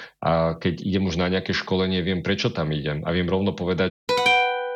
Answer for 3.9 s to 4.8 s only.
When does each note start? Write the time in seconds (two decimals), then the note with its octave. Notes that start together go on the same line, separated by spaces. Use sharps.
4.09 B4
4.17 F#5
4.26 G5